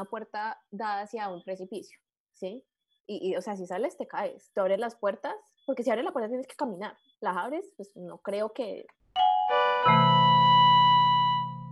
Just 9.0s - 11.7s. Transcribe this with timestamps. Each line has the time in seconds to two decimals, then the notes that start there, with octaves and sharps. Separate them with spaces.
9.16 F#5 G#5
9.49 B4 D5
9.86 C3 E3 A3 B5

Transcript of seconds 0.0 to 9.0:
puerta da hacia un precipicio, ¿sí? Y, o sea, si sales te caes, te abres las puertas, porque si abres la puerta tienes que caminar, las abres, pues no creo que